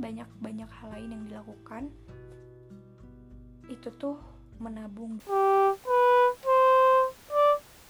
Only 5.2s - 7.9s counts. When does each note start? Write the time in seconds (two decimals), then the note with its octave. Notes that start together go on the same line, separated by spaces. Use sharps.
5.29 G4
5.88 B4
6.46 C5
7.32 D5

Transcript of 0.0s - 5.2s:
banyak-banyak hal lain yang dilakukan. Itu tuh menabung